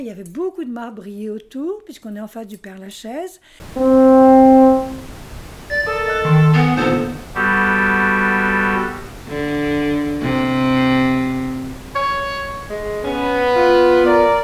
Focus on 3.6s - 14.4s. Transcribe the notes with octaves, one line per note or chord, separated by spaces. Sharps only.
C4
D5 A6
A4 A#4 D5 D#6
D#5 F#6
D#3 C6
B3 F#5 G#5
A#1 D3 D#3 B3 A4 C5
G3 B3 F#4 G4 A4
D3
C3
C#5
G#3
B3 C#4
F4
A#4 D5